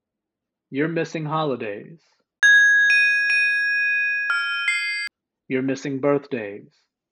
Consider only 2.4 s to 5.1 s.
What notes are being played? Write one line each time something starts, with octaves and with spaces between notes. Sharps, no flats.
G#6
D#7
D#7
F6
C7